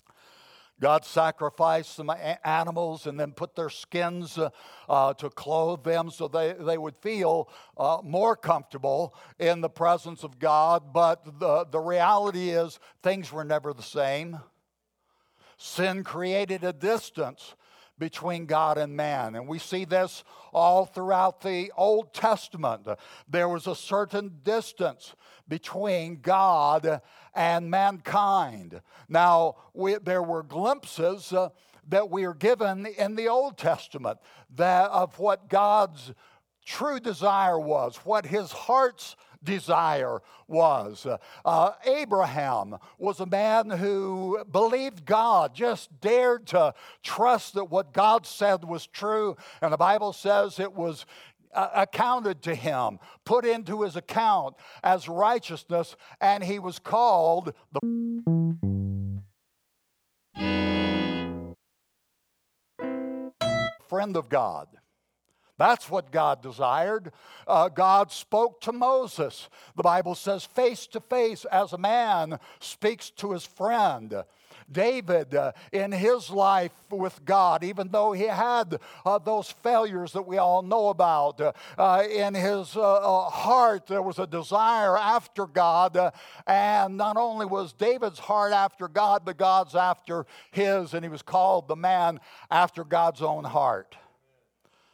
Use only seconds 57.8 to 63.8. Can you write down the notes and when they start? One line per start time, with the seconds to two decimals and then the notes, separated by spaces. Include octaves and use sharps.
57.83 A#3
58.27 E3
58.63 G2
60.36 F2 G3 B3 D#4 G#4
62.79 C4 E4 B4
63.41 C2 A#2 E5